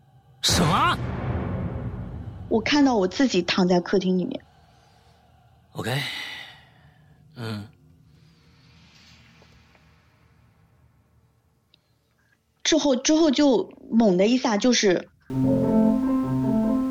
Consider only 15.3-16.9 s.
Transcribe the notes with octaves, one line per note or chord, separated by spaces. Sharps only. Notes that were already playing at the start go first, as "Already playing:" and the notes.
Already playing: C3
F1
A3
C4
C4
C3
A3
C4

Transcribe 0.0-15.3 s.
什么？我看到我自己躺在客厅里面。OK，嗯，之后之后就猛的一下，就是